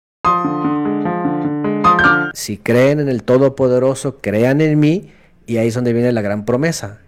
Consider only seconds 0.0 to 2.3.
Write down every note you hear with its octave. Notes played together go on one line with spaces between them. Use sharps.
F3 C6 D#6
D3
D3
G#3
F3
D3
D3
G#3
F3 C6 D#6
G6
D3 D6 F6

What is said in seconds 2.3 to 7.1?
Si creen en el Todopoderoso, crean en mí. Y ahí es donde viene la gran promesa.